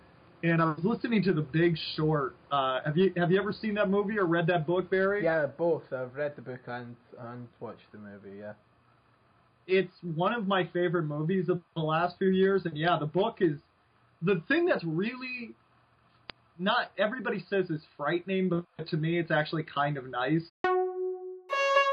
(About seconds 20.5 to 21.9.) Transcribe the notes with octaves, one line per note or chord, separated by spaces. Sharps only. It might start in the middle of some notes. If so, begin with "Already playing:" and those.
F#4
C#5